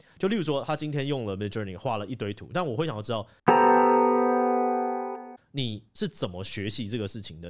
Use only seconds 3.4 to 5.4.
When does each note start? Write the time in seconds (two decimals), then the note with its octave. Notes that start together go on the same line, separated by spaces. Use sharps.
3.48 B3 G4 A4 C5 A#5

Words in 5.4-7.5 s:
你是怎么学习这个事情的？